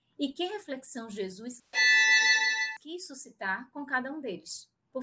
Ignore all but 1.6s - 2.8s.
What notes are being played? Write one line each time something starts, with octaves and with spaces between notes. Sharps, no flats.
A5 B6